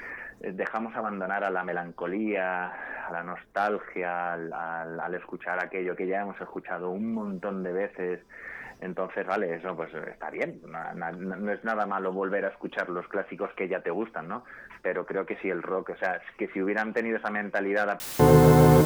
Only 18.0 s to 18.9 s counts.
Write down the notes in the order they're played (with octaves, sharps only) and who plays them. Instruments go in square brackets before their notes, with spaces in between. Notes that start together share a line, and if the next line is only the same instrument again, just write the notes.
[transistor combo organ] D2 B2 D#3 F#4 A4 C5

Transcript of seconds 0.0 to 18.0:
dejamos abandonar a la melancolía, a la nostalgia, al, al- escuchar aquello que ya hemos escuchado un montón de veces. Entonces, vale, eso pues está bien. No, no es nada malo volver a escuchar los clásicos que ya te gustan, ¿no? Pero creo que si el rock, o sea, que si hubieran tenido esa mentalidad a